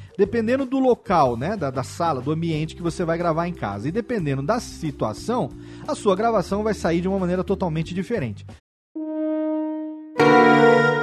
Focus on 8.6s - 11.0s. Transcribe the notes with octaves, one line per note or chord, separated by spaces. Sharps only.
D#4
D3 A#3 F#4 A#4 B4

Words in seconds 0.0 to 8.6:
dependendo do local, né, da, da, sala, do ambiente que você vai gravar em casa e dependendo da situação, a sua gravação vai sair de uma maneira totalmente diferente.